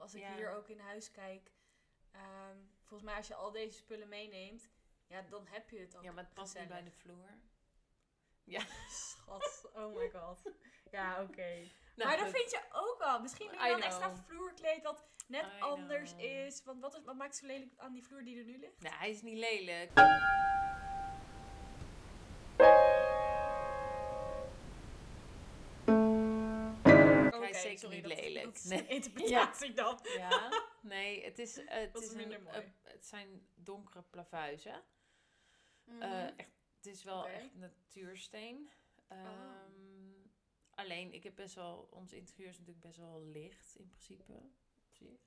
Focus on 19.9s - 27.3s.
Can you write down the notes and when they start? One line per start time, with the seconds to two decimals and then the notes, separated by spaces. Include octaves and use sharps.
19.97 G5 F6 G#6
22.60 C5 C#5 D#5 G#5
25.88 A3
26.85 G#1 C#3 D#4 E4 D5 B6